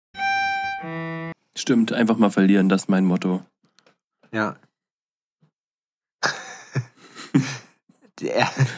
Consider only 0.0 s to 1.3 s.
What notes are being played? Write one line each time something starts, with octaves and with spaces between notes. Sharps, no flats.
G5
E3